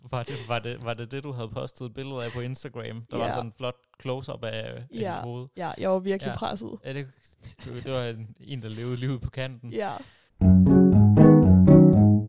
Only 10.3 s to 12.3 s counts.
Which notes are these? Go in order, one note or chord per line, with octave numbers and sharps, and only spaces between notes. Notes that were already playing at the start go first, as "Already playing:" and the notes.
F#2
C#3 F#3
G#2
D#3 G#3 B3
F#2
D#3 F#3 C#4
G#2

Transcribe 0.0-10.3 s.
Var det, var, det, var det det, du havde postet et billede af på Instagram? Der var Ja. sådan en flot close-up af, af Ja. dit hoved. Ja, jeg var virkelig ja. presset. Ja, det, det var en, en, der levede livet på kanten. Ja.